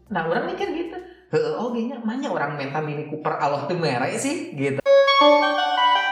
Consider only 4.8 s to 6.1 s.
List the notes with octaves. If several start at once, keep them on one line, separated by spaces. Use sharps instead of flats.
C#5
C#6
D4
G5
F#5
B5
G5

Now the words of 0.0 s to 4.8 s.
Nah orang mikir gitu. Oh gini banyak orang minta mini Cooper Allah tuh merek sih gitu.